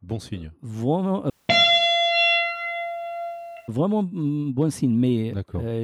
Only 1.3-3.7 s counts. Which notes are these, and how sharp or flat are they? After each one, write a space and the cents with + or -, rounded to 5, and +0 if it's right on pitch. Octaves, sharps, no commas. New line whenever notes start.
F5 -35